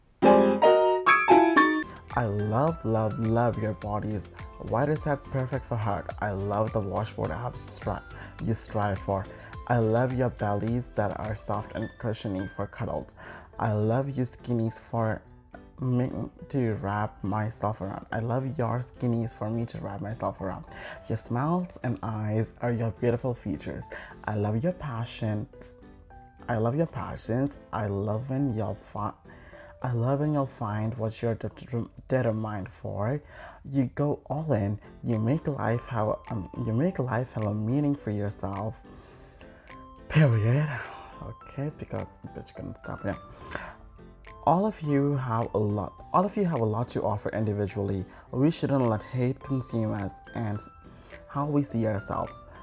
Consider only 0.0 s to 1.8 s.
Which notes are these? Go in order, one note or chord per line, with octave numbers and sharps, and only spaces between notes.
F2 G3 G#3 C5 D5 G#5
F#4 A#4 D#5 A#5
C#6 D#6 E6 G#6 C#7 D7
E4 F4 G#5 A5
D#4 C#6 A6